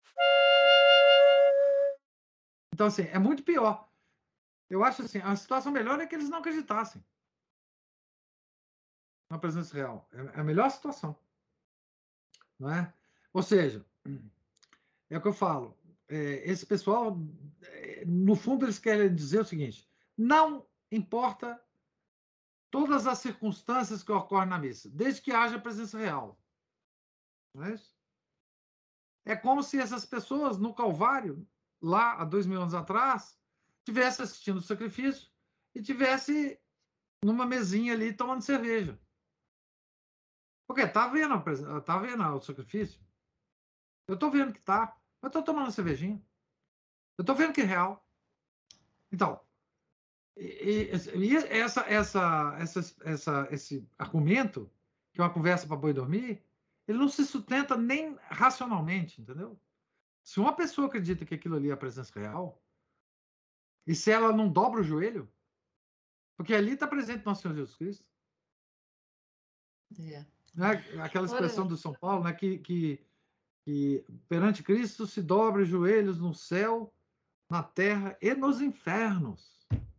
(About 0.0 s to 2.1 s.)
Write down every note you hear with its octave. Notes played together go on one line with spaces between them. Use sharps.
C#5 F5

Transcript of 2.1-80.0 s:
Então, assim, é muito pior. Eu acho assim, a situação melhor é que eles não acreditassem na presença real. É, é a melhor situação. Não é? Ou seja, é o que eu falo. É, esse pessoal, é, no fundo, eles querem dizer o seguinte: não importa todas as circunstâncias que ocorrem na missa, desde que haja presença real. Não é isso? É como se essas pessoas no Calvário, lá há dois mil anos atrás, tivessem assistindo o sacrifício e tivesse numa mesinha ali tomando cerveja. Porque tá vendo, tá vendo o sacrifício? Eu tô vendo que tá. Eu tô tomando cervejinha. Eu tô vendo que é real. Então, e, e essa, essa, essa, essa, esse argumento, que é uma conversa para boi dormir, ele não se sustenta nem racionalmente, entendeu? Se uma pessoa acredita que aquilo ali é a presença real, e se ela não dobra o joelho, porque ali está presente nosso Senhor Jesus Cristo. É. Né? Aquela expressão Olha. do São Paulo, né? que, que, que perante Cristo se dobra os joelhos no céu, na terra e nos infernos.